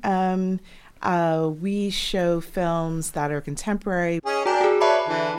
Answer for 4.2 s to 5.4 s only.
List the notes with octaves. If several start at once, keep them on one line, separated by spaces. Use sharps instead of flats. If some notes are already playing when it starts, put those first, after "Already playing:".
C#4 D#4 G#4
D4 F#4 A#4 G5 G#5
F#4 G#4
B4 C#5 D5 E5 A5 B5
D3 E3